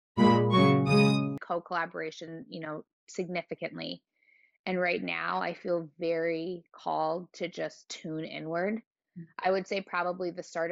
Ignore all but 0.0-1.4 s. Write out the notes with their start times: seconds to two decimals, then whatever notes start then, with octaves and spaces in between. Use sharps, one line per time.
0.18 A#2 G#3 B5
0.53 C#3 F#3 C#6
0.87 C#3 G#3 D#6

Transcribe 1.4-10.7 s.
co collaboration, you know, significantly. And right now, I feel very called to just tune inward. Mm. I would say probably the start